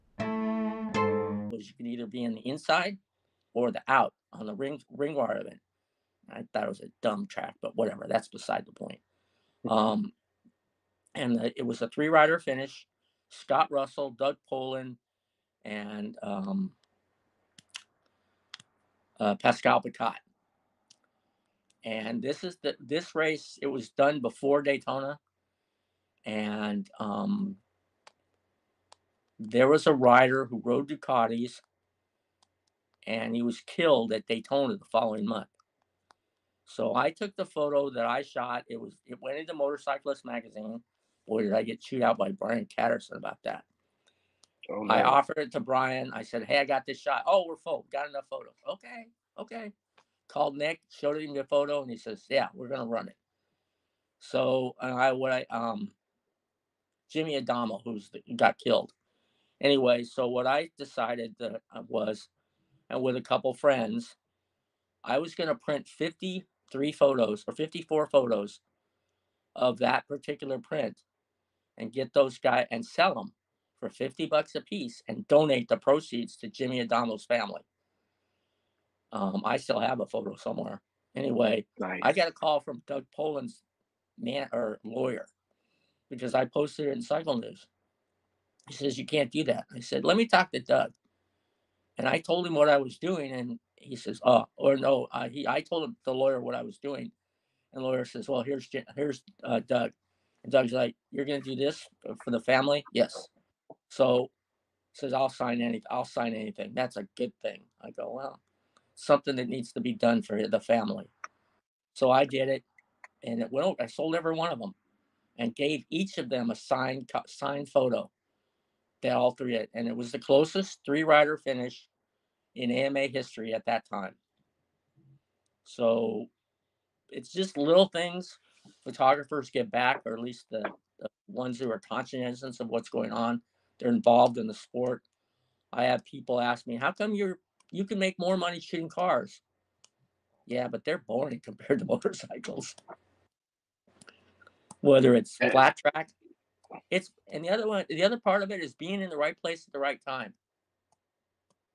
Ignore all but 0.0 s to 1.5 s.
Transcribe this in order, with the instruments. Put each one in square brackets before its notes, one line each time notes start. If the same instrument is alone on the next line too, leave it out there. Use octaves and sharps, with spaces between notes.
[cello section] A3 [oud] E4
[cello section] G#2 [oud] A4 C5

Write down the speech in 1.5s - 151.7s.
was you could either be in the inside or the out on the ring ring wire event. I thought it was a dumb track, but whatever. That's beside the point. Um, and the, it was a three rider finish. Scott Russell, Doug Polen, and um, uh, Pascal Picotte. And this is the this race. It was done before Daytona, and um, there was a rider who rode Ducatis, and he was killed at Daytona the following month. So I took the photo that I shot. It was it went into Motorcyclist magazine. Boy, did I get chewed out by Brian Catterson about that. Oh, I offered it to Brian. I said, "Hey, I got this shot. Oh, we're full. Got enough photos. Okay, okay." Called Nick, showed him the photo, and he says, "Yeah, we're gonna run it." So uh, I what I um Jimmy Adamo, who's the, got killed. Anyway, so what I decided that was, and with a couple friends, I was gonna print fifty three photos or fifty four photos of that particular print, and get those guys and sell them for 50 bucks a piece and donate the proceeds to Jimmy Adamo's family. Um, I still have a photo somewhere. Anyway, nice. I got a call from Doug Polen's man or lawyer because I posted it in Cycle News. He says, You can't do that. I said, Let me talk to Doug. And I told him what I was doing. And he says, Oh, or no, uh, he, I told him, the lawyer what I was doing. And the lawyer says, Well, here's, here's uh, Doug. And Doug's like, You're going to do this for the family? Yes. So says I'll sign any I'll sign anything. That's a good thing. I go, well, something that needs to be done for the family. So I did it and it went. I sold every one of them and gave each of them a signed signed photo. They all three and it was the closest three rider finish in AMA history at that time. So it's just little things photographers get back, or at least the, the ones who are conscientious of what's going on they're involved in the sport. I have people ask me, "How come you're you can make more money shooting cars?" Yeah, but they're boring compared to motorcycles. Whether it's flat track, it's and the other one, the other part of it is being in the right place at the right time.